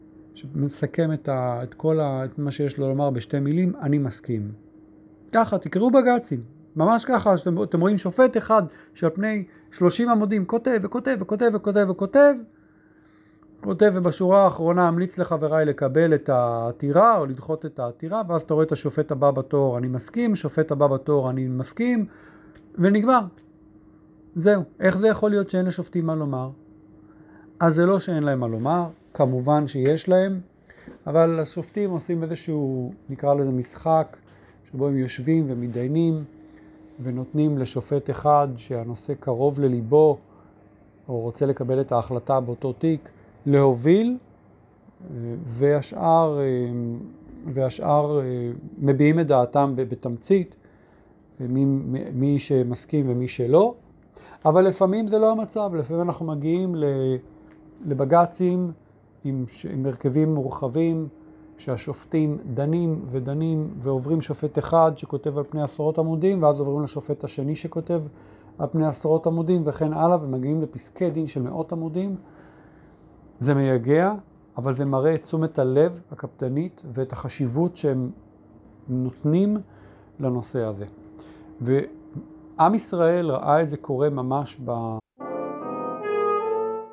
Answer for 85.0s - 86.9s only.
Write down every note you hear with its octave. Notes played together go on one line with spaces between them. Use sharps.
F2 C#3 F3 A3 C4 D4
F2 C3 E3 G#3 B3 D#4
A#2 G3 A#3 G#4
A#2 F#3 A#3 A4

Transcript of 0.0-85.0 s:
שמסכם את, ה, את כל ה, את מה שיש לו לומר בשתי מילים, אני מסכים. ככה, תקראו בג"צים, ממש ככה, שאתם, אתם רואים שופט אחד שעל פני 30 עמודים כותב וכותב וכותב וכותב וכותב, כותב ובשורה האחרונה אמליץ לחבריי לקבל את העתירה או לדחות את העתירה, ואז אתה רואה את השופט הבא בתור אני מסכים, שופט הבא בתור אני מסכים, ונגמר. זהו. איך זה יכול להיות שאין לשופטים מה לומר? אז זה לא שאין להם מה לומר, כמובן שיש להם, אבל השופטים עושים איזשהו, נקרא לזה משחק, שבו הם יושבים ומתדיינים ונותנים לשופט אחד שהנושא קרוב לליבו או רוצה לקבל את ההחלטה באותו תיק להוביל והשאר, והשאר מביעים את דעתם בתמצית, מי, מי שמסכים ומי שלא, אבל לפעמים זה לא המצב, לפעמים אנחנו מגיעים לבג"צים עם, עם הרכבים מורחבים שהשופטים דנים ודנים ועוברים שופט אחד שכותב על פני עשרות עמודים ואז עוברים לשופט השני שכותב על פני עשרות עמודים וכן הלאה ומגיעים לפסקי דין של מאות עמודים. זה מייגע, אבל זה מראה את תשומת הלב הקפדנית ואת החשיבות שהם נותנים לנושא הזה. ועם ישראל ראה את זה קורה ממש